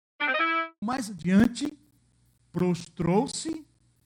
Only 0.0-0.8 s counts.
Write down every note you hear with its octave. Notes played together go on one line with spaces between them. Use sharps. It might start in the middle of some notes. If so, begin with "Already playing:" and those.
D4
C4
D#5
E4